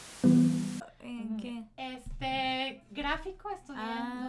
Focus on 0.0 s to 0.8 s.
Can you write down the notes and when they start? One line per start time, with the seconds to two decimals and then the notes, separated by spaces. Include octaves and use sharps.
0.24 E3 G3 B3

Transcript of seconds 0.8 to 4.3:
en qué? Este, gráfico estudié Ah.